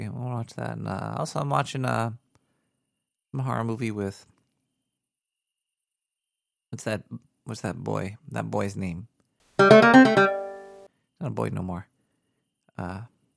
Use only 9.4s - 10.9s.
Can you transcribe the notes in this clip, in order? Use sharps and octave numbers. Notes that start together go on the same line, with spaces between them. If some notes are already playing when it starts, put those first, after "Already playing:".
G3
A3
A#3
C4
A3
G3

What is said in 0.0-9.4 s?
To watch that. And uh, also, I'm watching uh, some horror movie with what's that? What's that boy? That boy's name?